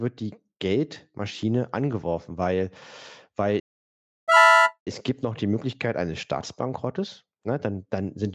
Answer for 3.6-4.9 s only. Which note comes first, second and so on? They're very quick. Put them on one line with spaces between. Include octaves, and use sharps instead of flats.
E5 F6 B5 A5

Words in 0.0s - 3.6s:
wird die Geldmaschine angeworfen, weil, weil